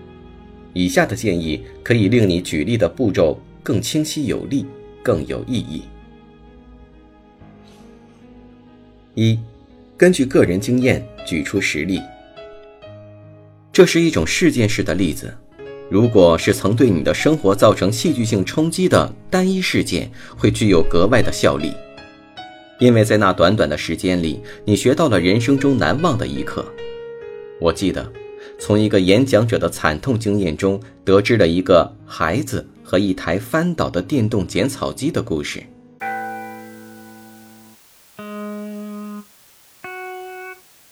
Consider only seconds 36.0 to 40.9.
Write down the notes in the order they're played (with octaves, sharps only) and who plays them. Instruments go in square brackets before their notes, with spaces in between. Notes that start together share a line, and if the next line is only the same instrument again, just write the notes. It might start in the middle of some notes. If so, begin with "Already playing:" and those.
[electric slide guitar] A2 A4 B4 G5
[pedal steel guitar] G#3
F#4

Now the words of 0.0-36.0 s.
以下的建议可以令你举例的步骤更清晰有力，更有意义。一，根据个人经验举出实例。这是一种事件式的例子。如果是曾对你的生活造成戏剧性冲击的单一事件，会具有格外的效力，因为在那短短的时间里，你学到了人生中难忘的一课。我记得，从一个演讲者的惨痛经验中，得知了一个孩子和一台翻倒的电动剪草机的故事。